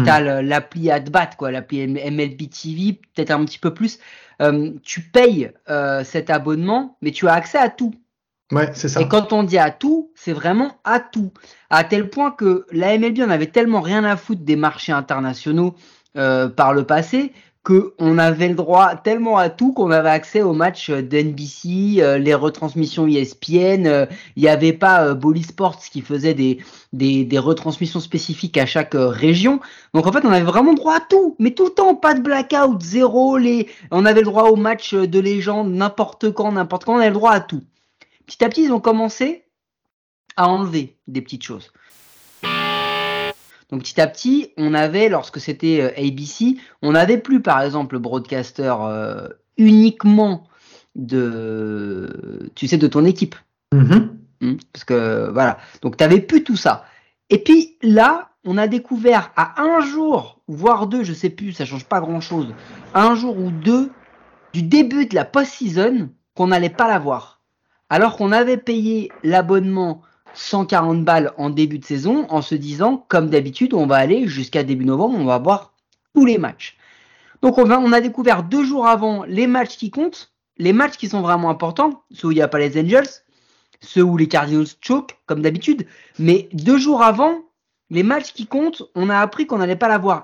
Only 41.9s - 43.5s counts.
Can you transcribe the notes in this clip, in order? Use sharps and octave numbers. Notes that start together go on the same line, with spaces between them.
G#4 D5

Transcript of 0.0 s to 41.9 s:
tu as l'appli AdBat, quoi, l'appli MLB TV, peut-être un petit peu plus. Euh, tu payes euh, cet abonnement, mais tu as accès à tout. Ouais, c'est ça. Et quand on dit à tout, c'est vraiment à tout. À tel point que la MLB en avait tellement rien à foutre des marchés internationaux euh, par le passé que on avait le droit tellement à tout qu'on avait accès aux matchs d'NBC, euh, les retransmissions ESPN. euh, Il n'y avait pas euh, Bally Sports qui faisait des, des, des retransmissions spécifiques à chaque euh, région. Donc en fait, on avait vraiment droit à tout, mais tout le temps, pas de blackout, zéro. Les, on avait le droit aux matchs de légende n'importe quand, n'importe quand. On avait le droit à tout petit à petit, ils ont commencé à enlever des petites choses.